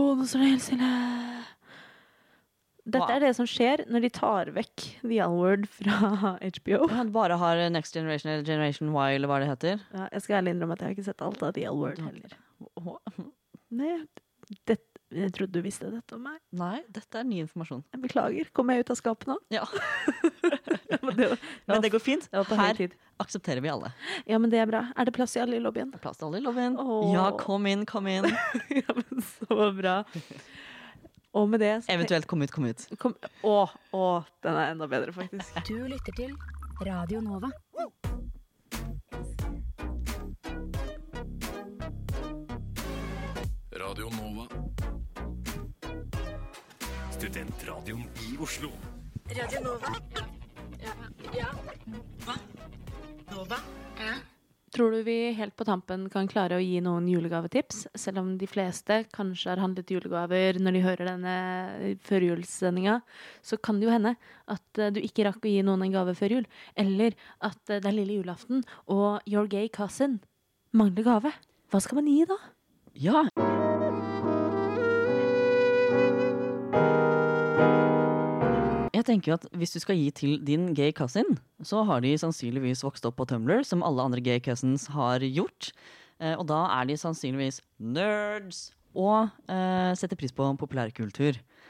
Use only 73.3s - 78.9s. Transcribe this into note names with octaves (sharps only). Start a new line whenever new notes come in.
G#2 G3 A#3 E4 C#5
D#5
D#5
G#4
G4
G#2 G3 A#3 D#4 E4 G4
G#4
G4
G#4
B4
A#4
B2 G3 C#4 B4
B2 G3 C#4
D#3 G3 B3 D#4 G#4 A#4
D#3 G3 B3 D#4 G#4
C#2 B2 G3 A#3 B4
G4
G#4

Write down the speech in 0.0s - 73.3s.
nå står det helt stille. Dette er det som skjer når de tar vekk The L-Word fra HBO. Han bare har Next Generation eller Generation Y, eller hva det heter. Ja, jeg skal ærlig innrømme at jeg har ikke sett alt av The L-Word heller. Nei, det, jeg trodde du visste dette om meg. Nei, dette er ny informasjon. Jeg beklager. Kommer jeg ut av skapet nå? Ja. men det, var- Men det går fint. det Her aksepterer vi alle. Ja, men det er bra. Er det plass i alle i lobbyen? Det er Plass til alle i lobbyen. Åh. Ja, kom inn, kom inn. ja, men så bra. Og med det så Eventuelt kom ut, kom ut. Kom, å, å, den er enda bedre, faktisk. Du lytter til Radio Nova. Radio Nova. Studentradioen i Oslo. Tror du vi helt på tampen kan klare å gi noen julegavetips? Selv om de fleste kanskje har handlet julegaver når de hører denne førjulssendinga, så kan det jo hende at eh, du ikke rakk å gi noen en gave før jul. Eller at eh, det er lille julaften, og your gay cousin mangler gave. Hva skal man gi da? Ja,